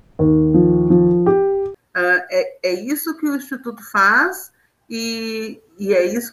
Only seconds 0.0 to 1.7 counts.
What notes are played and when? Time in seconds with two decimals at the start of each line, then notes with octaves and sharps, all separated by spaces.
0.19 D#2
0.54 F3
0.90 F3
1.26 G4